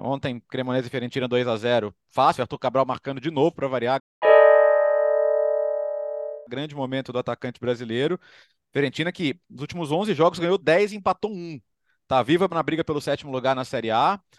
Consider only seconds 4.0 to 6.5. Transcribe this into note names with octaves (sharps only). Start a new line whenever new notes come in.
A4 C5 D5 D#5 G#5 B5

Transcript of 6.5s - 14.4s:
Grande momento do atacante brasileiro. Fiorentina que nos últimos 11 jogos ganhou 10 e empatou 1. Tá viva na briga pelo sétimo lugar na Série A.